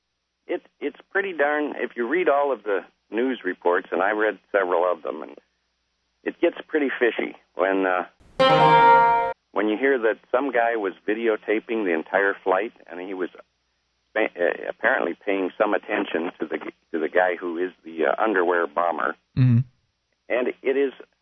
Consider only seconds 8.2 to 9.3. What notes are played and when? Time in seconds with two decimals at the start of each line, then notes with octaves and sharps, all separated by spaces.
8.40 C4
8.50 D#3
8.60 A#3